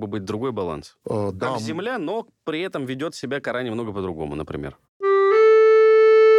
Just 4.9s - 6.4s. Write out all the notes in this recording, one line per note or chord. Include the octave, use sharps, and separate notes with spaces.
G4
A4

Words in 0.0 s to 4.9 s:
бы быть другой баланс? Э, как да. Земля, но при этом ведет себя кора немного по-другому, например.